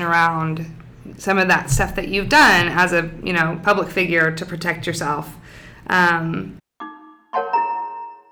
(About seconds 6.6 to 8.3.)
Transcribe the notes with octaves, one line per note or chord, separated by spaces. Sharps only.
D#4 D6
A#4 C#5 F#5 A5 C6 C#6
E4 G#4 A#5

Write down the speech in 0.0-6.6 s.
around some of that stuff that you've done as a you know public figure to protect yourself um,